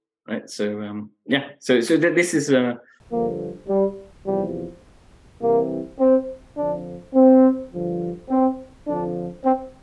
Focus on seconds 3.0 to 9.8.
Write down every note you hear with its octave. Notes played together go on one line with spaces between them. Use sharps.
G2 D3 F3 A#3
G3
E2 C3 F3 G3
C2 C3 E3 A#3
C4
F2 D3 F3 D4
C4
G2 D3 F3
C4
F2 D3 F3 D4
C4